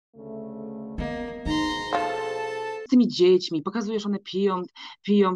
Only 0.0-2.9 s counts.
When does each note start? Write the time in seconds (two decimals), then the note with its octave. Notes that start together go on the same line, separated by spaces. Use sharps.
0.15 D2 C#3 A3
0.98 A#3 B3 D#5
1.46 B2 D#4 G#4 C5 A#5 C6
1.93 F3 F4 A4 A5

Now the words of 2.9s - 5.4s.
tymi dziećmi, pokazujesz, one piją, piją